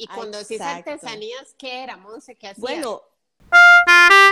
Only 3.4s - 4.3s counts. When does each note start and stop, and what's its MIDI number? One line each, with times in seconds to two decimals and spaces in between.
3.53 3.78 77
3.87 4.08 65
4.10 4.28 67